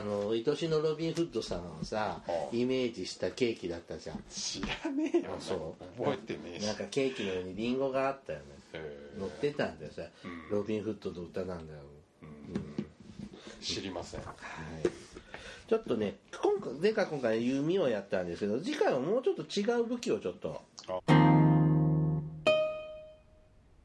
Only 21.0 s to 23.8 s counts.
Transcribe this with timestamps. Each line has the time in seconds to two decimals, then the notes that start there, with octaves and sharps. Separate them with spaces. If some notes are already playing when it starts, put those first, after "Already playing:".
21.08 D#2 D#3 F3 C4
22.47 D#5